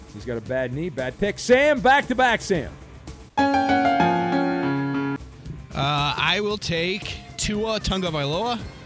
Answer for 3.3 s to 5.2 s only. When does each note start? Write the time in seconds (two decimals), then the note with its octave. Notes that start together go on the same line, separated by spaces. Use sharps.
3.38 C#4 G#5
3.54 G5
3.69 C#4 F#5
3.85 F5
4.00 F3 G#5
4.32 C#4
4.63 C#3
4.94 C#3